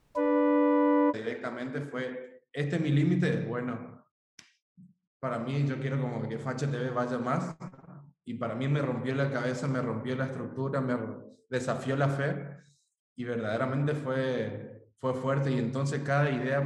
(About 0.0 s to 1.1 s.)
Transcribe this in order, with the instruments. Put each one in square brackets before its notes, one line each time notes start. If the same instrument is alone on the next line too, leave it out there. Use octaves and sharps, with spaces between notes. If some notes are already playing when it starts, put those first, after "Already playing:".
[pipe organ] D4 B4